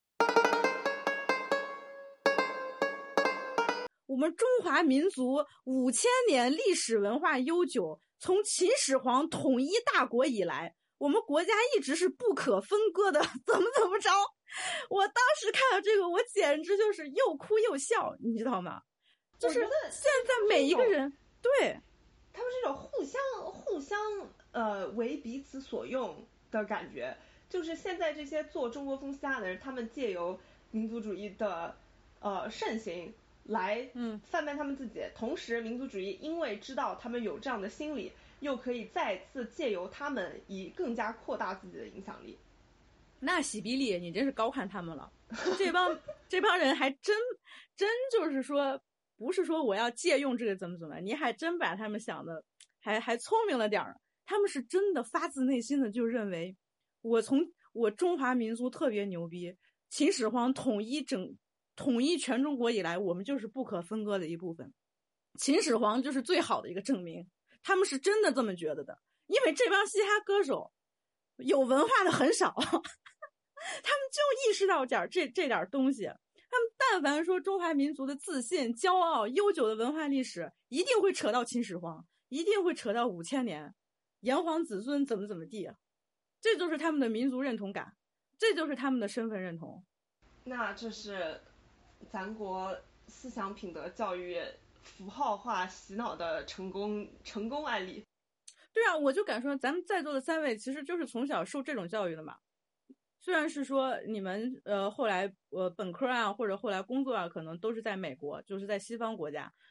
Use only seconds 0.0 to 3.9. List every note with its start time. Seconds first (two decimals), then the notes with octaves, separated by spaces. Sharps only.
0.20 A#4
0.29 B4
0.36 A#4
0.45 B4
0.53 A#4
0.64 C5
0.86 C#5
1.07 C#5
1.29 C5
1.52 C#5
2.26 C#5
2.38 C5
2.82 C#5
3.17 C#5
3.25 C5
3.58 A#4
3.69 B4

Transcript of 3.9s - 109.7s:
我们中华民族五千年历史文化悠久，从秦始皇统一大国以来，我们国家一直是不可分割的， 怎么怎么着？我当时看到这个，我简直就是又哭又笑，你知道吗？就是现在每一个人对。他们这种互相互相呃为彼此所用的感觉，就是现在这些做中国风嘻哈的人，他们借由民族主义的呃盛行来嗯贩卖他们自己，同时民族主义因为知道他们有这样的心理，又可以再次借由他们以更加扩大自己的影响力。那喜比利，你真是高看他们了，这帮这帮人还真真就是说。不是说我要借用这个怎么怎么，你还真把他们想的还还聪明了点儿。他们是真的发自内心的就认为，我从我中华民族特别牛逼，秦始皇统一整统一全中国以来，我们就是不可分割的一部分。秦始皇就是最好的一个证明。他们是真的这么觉得的，因为这帮嘻哈歌手有文化的很少， 他们就意识到点这这点东西。他们但凡说中华民族的自信、骄傲、悠久的文化历史，一定会扯到秦始皇，一定会扯到五千年，炎黄子孙怎么怎么地，这就是他们的民族认同感，这就是他们的身份认同。那这是咱国思想品德教育符号化洗脑的成功成功案例。对啊，我就敢说，咱们在座的三位其实就是从小受这种教育的嘛。虽然是说你们呃后来呃本科啊或者后来工作啊可能都是在美国，就是在西方国家，